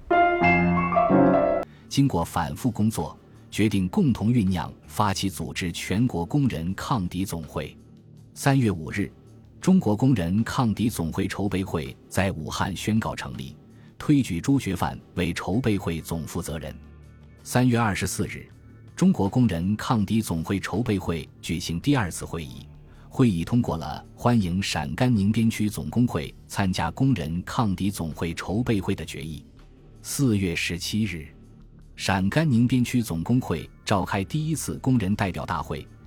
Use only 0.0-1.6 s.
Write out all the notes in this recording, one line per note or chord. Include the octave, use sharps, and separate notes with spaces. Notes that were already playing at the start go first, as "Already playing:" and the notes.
F4 D#5 F5
F2 G#5 C7 E7
C#6
E5 F5 D6
C#3 F#3 C4 C#4 D#4
D5 E5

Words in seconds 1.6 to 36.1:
经过反复工作，决定共同酝酿发起组织全国工人抗敌总会。三月五日，中国工人抗敌总会筹备会在武汉宣告成立，推举朱学范为筹备会总负责人。三月二十四日，中国工人抗敌总会筹备会举行第二次会议。会议通过了欢迎陕甘宁边区总工会参加工人抗敌总会筹备会的决议。四月十七日，陕甘宁边区总工会召开第一次工人代表大会，